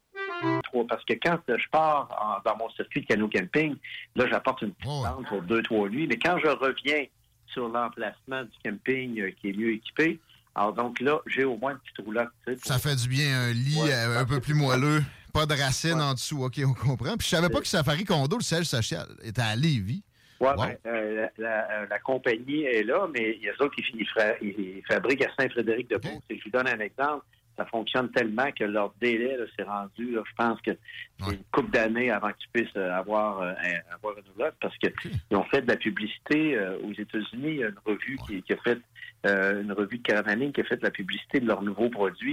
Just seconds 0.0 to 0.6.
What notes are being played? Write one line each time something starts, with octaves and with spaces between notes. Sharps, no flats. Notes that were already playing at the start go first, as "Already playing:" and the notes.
G4
F4
C3 E4